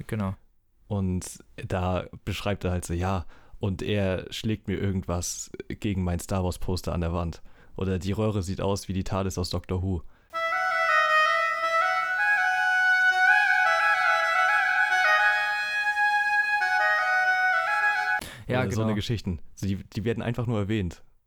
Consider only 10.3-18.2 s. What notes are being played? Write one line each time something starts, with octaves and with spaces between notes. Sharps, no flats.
E5
F#5
E5
D#5
D#5
E5
E5
F#5
G#5
F#5
F#5
G#5
F#5
E5
G#5
F#5
E5
E5
F#5
G#5
F#5
G#5
F#5
D#5
G#5
G#5
F#5
D#5
F#5
F#5
E5
G#5
G#5
F#5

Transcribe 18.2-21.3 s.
Ja, genau. so eine Geschichten. So, die, die werden einfach nur erwähnt.